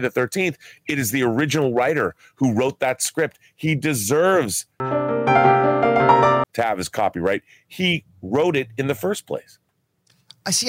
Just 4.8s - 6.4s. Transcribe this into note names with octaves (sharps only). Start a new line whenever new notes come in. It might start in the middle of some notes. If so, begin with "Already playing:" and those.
Already playing: C3
D4
A#3
C3 G5
F5
C3 G4 G5
D4
A#3 F5
C3 F5
A#4 A#5
C3 D5 D6